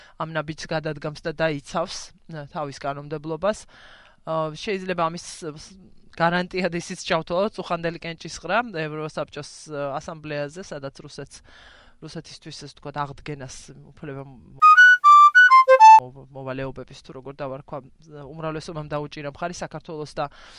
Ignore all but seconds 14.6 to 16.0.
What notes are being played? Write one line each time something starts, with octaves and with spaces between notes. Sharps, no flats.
D#6
F#6
D6
F#6
C6
C5
A5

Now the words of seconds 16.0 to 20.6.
მოვალეობების თუ როგორ დავარქვა უმრავლესობამ დაუჭირა. მხარი საქართველოს და